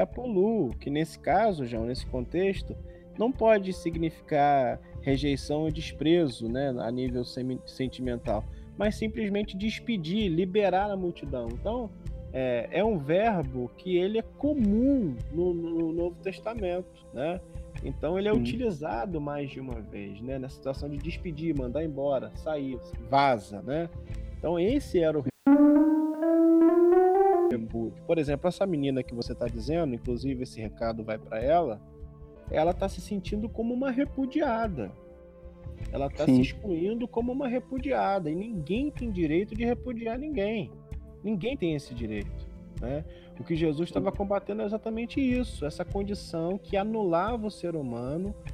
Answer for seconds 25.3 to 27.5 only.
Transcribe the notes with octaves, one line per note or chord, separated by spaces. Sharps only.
C#4
D4
D#4
D#4
E4
E4
F4
F#4
G4
F4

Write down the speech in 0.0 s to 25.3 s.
é apolu, que nesse caso, João, nesse contexto, não pode significar rejeição e desprezo, né, a nível sentimental, mas simplesmente despedir, liberar a multidão. Então, é, é um verbo que ele é comum no, no Novo Testamento, né? Então ele é Sim. utilizado mais de uma vez, né? Na situação de despedir, mandar embora, sair, vaza, né? Então esse era o Sim.